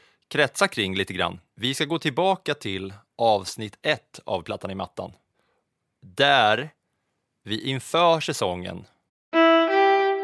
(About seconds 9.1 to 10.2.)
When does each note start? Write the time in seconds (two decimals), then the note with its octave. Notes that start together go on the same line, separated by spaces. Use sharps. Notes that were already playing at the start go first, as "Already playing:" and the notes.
9.34 E4
9.70 G4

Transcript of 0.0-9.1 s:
kretsa kring lite grann. Vi ska gå tillbaka till avsnitt ett av Plattan i mattan. Där vi inför säsongen